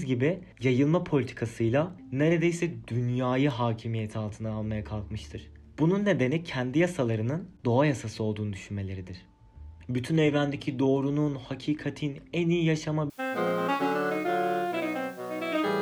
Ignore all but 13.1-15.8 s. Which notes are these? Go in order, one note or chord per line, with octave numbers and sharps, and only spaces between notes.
C4
A#2 F3 G#3 B3
C4
C4
C#4
D3 F#3 C#4
D4
D#4
D3 F#3 F4
B2 F#3 E4
D#4
C4
B2 F#3
D#4
E4
D#4
A2 E3 G3 G#4